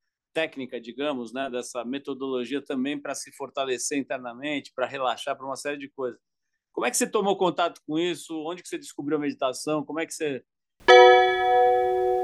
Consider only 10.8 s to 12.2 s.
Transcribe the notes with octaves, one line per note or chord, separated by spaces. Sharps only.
F#4 B4 F#5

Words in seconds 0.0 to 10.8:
técnica, digamos, né, dessa metodologia também para se fortalecer internamente, para relaxar, para uma série de coisas. Como é que você tomou contato com isso? Onde que você descobriu a meditação? Como é que você